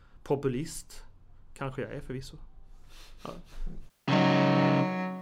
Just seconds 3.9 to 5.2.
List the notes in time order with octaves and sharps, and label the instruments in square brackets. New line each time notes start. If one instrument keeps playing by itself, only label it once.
[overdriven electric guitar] C#3 D#4 [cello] F#3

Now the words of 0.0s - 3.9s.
populist. Kanske jag är förvisso. Ja.